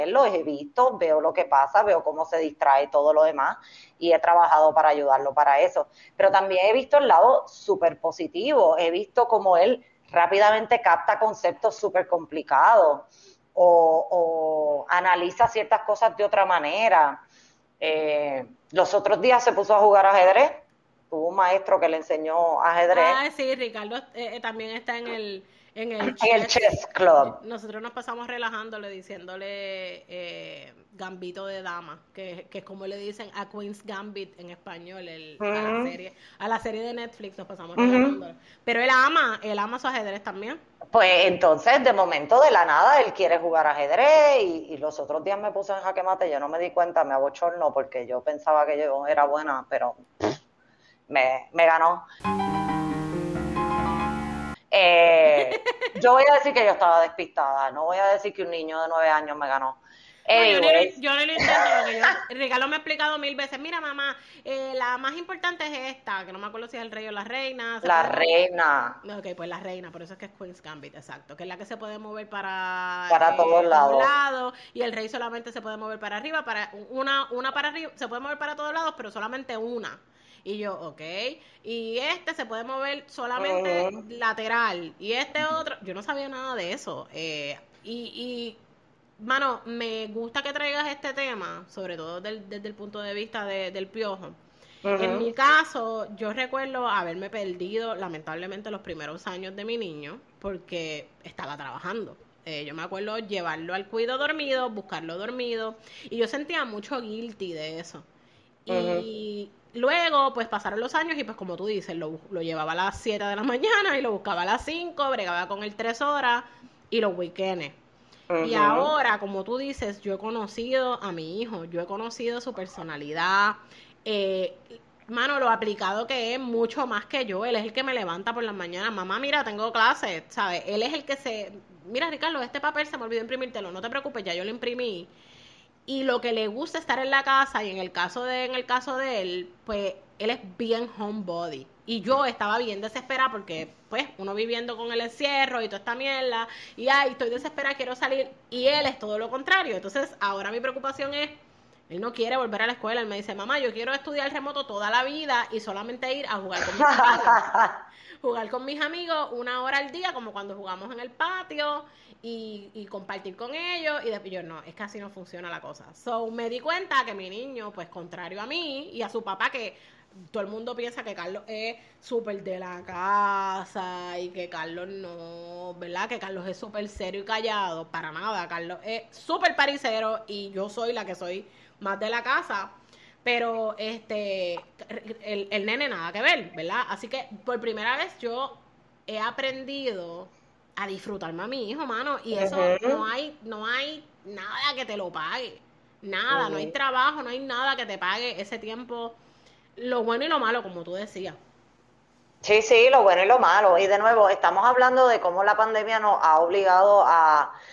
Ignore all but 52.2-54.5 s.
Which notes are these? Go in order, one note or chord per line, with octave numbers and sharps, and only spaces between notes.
G2 G#5 C6
G5 B5
D#3
G5 B5
D#3 G5 B5
D#3
F3
D2
F3 G#5 C6
G#5 C6
D2
B5 D6
G#5 C6